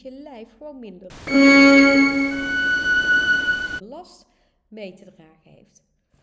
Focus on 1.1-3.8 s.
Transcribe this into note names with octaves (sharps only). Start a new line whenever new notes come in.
C#4 C#7
F#6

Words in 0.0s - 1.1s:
je lijf gewoon minder